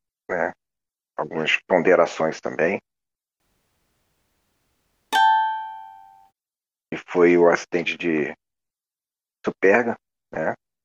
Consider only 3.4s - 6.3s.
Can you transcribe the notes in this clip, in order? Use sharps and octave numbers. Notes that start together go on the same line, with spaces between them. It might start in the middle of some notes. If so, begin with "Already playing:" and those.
G5 A5